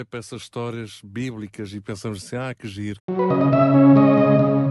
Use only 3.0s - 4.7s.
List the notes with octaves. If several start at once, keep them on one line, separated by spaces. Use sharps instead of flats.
F#3
B4
C#3 D#5
D#5
C#3 E5
C#4
G#3 D#5
C#3
C#3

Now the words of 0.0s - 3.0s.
para essas histórias bíblicas e pensamos assim: ah, que giro,